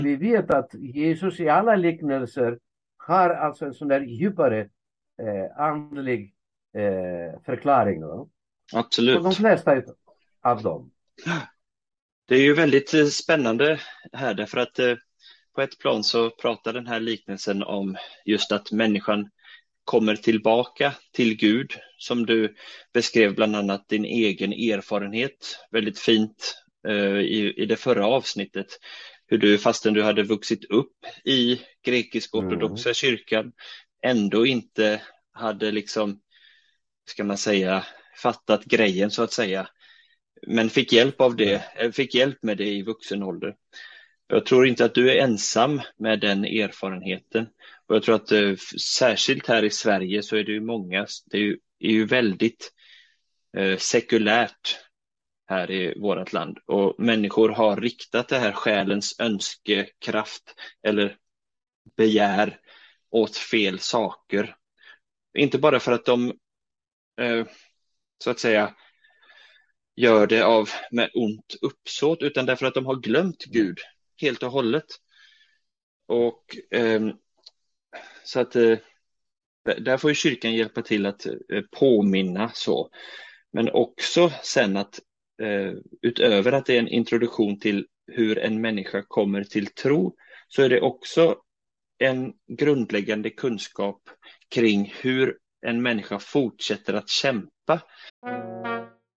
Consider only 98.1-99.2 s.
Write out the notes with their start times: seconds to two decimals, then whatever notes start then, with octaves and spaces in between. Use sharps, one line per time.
98.23 A#2 F#3 B3
98.63 A#3